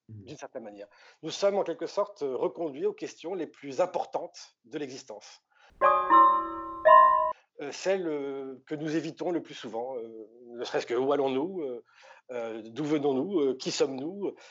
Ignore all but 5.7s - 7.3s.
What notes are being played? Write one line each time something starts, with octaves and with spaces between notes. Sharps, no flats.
F#4 C#5 D5 G#5 C#6 D#6
E4 C6 E6
D#5 E5 B5 C6